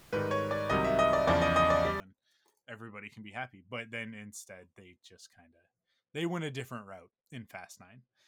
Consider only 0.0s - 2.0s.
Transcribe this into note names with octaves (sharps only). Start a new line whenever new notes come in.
G#2 D#3 G3 B4
C#5
D5
C2 C3 D#3 F#3 D#5
E5
D#5
D5
E2 C#3 F3 D5
D#5
D#5
D5
G3